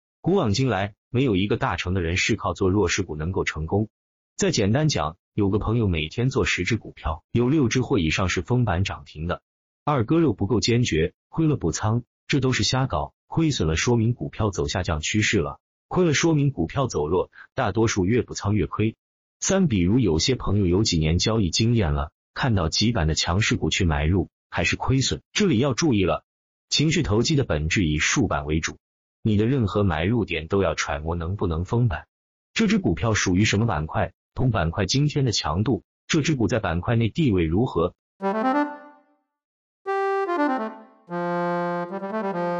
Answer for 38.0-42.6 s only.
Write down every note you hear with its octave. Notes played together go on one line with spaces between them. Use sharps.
G3
A3
C4
D4
G4
F4
D4
C4
A3
F3
G3
G3
A3
G3
F3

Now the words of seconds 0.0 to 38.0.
古往今来，没有一个大成的人是靠做弱势股能够成功。再简单讲，有个朋友每天做十只股票，有六只或以上是封板涨停的。二割肉不够坚决，亏了补仓，这都是瞎搞。亏损了说明股票走下降趋势了，亏了说明股票走弱，大多数越补仓越亏。三，比如有些朋友有几年交易经验了，看到几板的强势股去买入，还是亏损。这里要注意了，情绪投机的本质以竖板为主，你的任何买入点都要揣摩能不能封板。这只股票属于什么板块？同板块今天的强度，这只股在板块内地位如何？